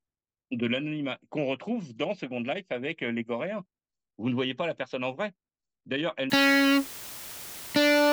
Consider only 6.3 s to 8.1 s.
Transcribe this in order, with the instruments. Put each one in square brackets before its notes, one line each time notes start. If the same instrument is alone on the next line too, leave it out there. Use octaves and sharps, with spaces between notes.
[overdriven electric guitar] C#4
D4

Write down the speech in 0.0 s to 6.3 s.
De l'anonymat qu'on retrouve dans Second Life avec les Coréens. Vous ne voyez pas la personne en vrai. D'ailleurs,